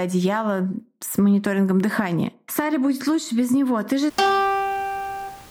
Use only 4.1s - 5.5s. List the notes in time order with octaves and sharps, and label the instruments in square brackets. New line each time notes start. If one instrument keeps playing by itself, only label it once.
[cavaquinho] G4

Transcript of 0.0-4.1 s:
одеяло с мониторингом дыхания. Саре будет лучше без него. Ты же